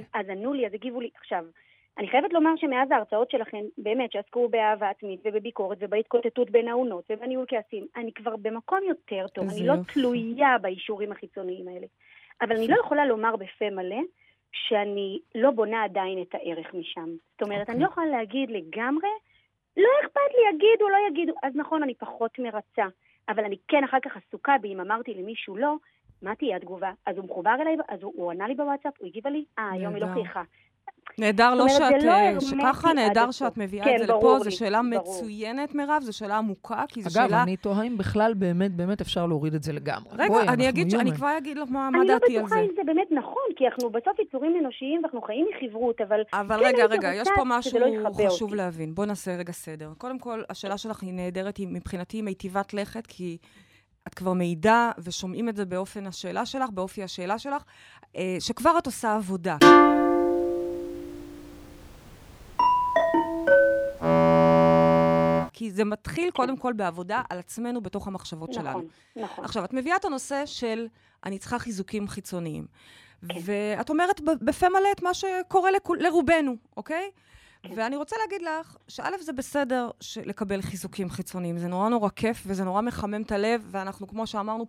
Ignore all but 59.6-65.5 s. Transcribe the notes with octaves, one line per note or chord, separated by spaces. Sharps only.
D4 F4 C5
B5
E5
E4
C#5
E2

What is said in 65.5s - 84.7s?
כי זה מתחיל קודם כל בעבודה על עצמנו בתוך המחשבות שלנו. נכון, נכון. עכשיו, את מביאה את הנושא של אני צריכה חיזוקים חיצוניים. כן. ואת אומרת בפה מלא את מה שקורה לכול, לרובנו, אוקיי? ואני רוצה להגיד לך, שא' זה בסדר לקבל חיזוקים חיצוניים, זה נורא נורא כיף וזה נורא מחמם את הלב, ואנחנו, כמו שאמרנו